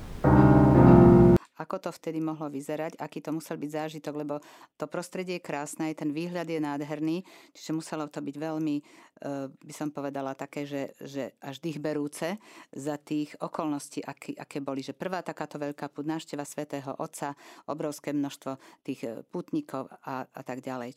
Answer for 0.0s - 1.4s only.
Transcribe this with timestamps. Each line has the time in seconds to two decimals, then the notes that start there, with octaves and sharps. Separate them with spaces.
0.24 D2 C3 G3 C4 D#4
0.75 C2 A#2 F3